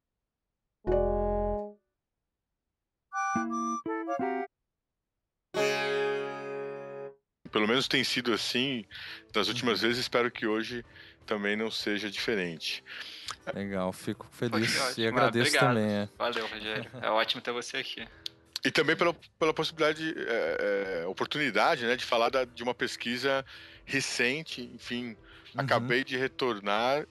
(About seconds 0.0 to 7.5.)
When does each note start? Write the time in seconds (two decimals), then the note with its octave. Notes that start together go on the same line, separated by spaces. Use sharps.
0.87 F1 G#3 F#4 D5
3.12 G5 D6 F#6
3.36 A#3 E4
3.52 D6
3.86 E4 A4
4.07 C#5 F5 D6
4.19 C4 F#4 G4 F5 F#5 A#5
5.54 C#3 G#3 F#4